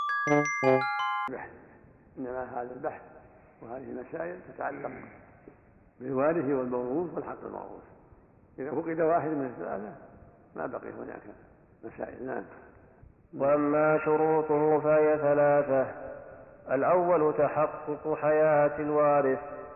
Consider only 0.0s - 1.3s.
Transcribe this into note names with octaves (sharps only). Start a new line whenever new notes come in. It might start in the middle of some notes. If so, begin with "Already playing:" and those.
Already playing: D6
G#6
D3 C7
C7
C3 G#5
F6
C6